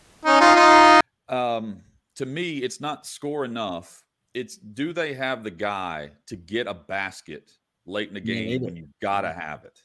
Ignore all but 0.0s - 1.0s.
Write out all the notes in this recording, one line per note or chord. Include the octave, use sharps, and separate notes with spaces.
C#4 D#4
D#4 F4
D#4 F4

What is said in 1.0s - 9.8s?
um, to me, it's not score enough. It's do they have the guy to get a basket late in the game when you gotta have it?